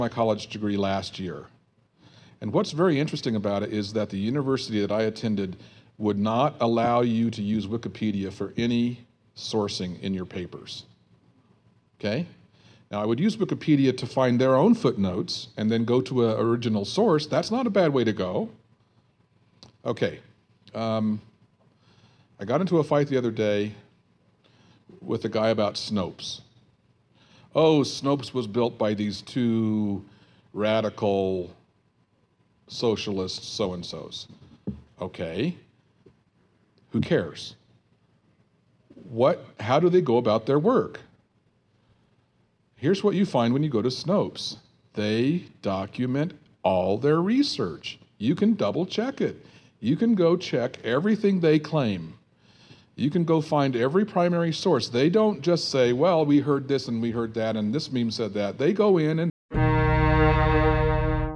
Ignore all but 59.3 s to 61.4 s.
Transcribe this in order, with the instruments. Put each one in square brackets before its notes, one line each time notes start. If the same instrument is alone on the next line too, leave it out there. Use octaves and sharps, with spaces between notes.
[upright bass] E1 B1 [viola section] D#3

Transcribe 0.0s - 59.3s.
my college degree last year. And what's very interesting about it is that the university that I attended would not allow you to use Wikipedia for any sourcing in your papers. Okay? Now, I would use Wikipedia to find their own footnotes and then go to an original source. That's not a bad way to go. Okay. Um, I got into a fight the other day with a guy about Snopes. Oh, Snopes was built by these two radical socialist so and so's. Okay. Who cares? What, how do they go about their work? Here's what you find when you go to Snopes they document all their research. You can double check it. You can go check everything they claim. You can go find every primary source. They don't just say, well, we heard this and we heard that and this meme said that. They go in and